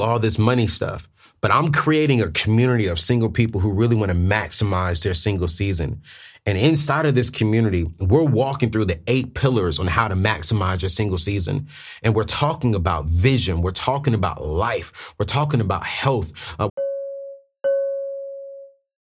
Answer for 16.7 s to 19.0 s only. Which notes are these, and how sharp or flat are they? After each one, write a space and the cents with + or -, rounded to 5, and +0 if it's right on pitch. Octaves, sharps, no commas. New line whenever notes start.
C#5 -5
C#5 -10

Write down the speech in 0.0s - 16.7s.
all this money stuff, but I'm creating a community of single people who really want to maximize their single season. And inside of this community, we're walking through the eight pillars on how to maximize your single season. And we're talking about vision. We're talking about life. We're talking about health. Uh,